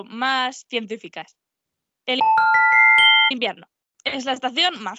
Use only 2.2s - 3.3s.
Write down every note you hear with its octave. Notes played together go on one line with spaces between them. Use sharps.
A5
F6
B6
C7
G7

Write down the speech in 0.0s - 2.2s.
más científicas. El